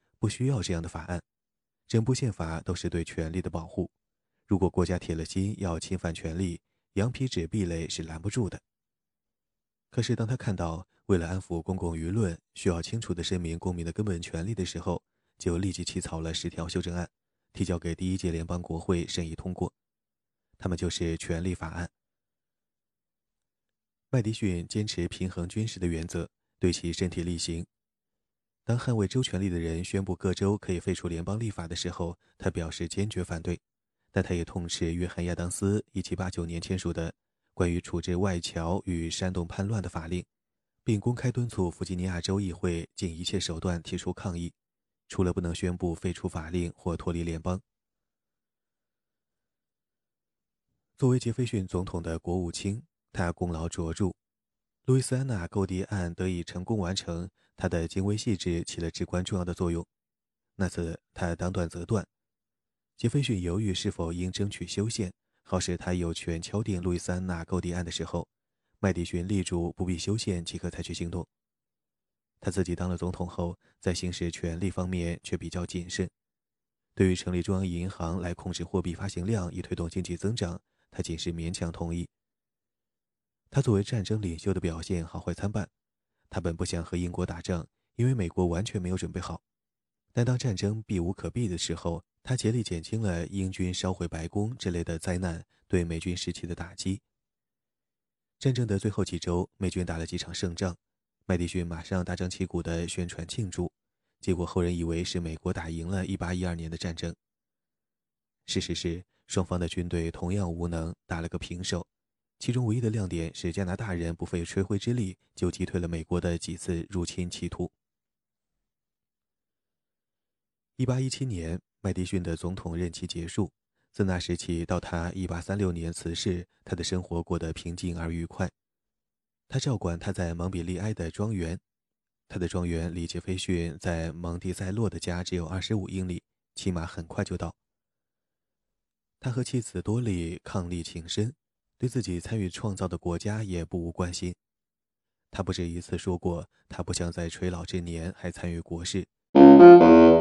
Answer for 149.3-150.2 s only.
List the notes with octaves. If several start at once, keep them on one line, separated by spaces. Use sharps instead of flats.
C#2
F3
E2